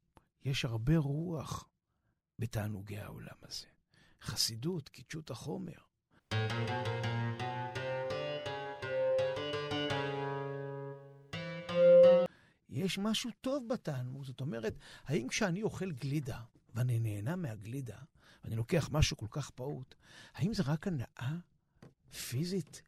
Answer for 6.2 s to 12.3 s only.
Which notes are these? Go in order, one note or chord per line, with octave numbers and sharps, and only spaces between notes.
A2
A#2
B2
A#2
A#2
B2
C3
D3
C#3
C3
C#3
D3
D3
D3
C#3
E3
F3
F#3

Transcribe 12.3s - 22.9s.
יש משהו טוב בתענוג, זאת אומרת, האם כשאני אוכל גלידה, ואני נהנה מהגלידה, ואני לוקח משהו כל כך פעוט, האם זה רק הנאה? פיזית,